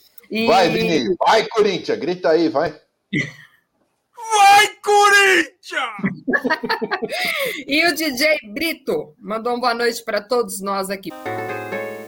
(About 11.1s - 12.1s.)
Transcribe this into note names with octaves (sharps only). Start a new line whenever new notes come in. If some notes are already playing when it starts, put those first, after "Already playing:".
Already playing: C4 D#4
A2 F#4 A4
A4
A2 G#4 C5
G#3 A4 C#5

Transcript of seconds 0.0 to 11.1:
E... Vai, Vini, vai, Corinthians, grita aí, vai. Vai, Corinthians! e o DJ Brito mandou uma boa noite para todos nós aqui.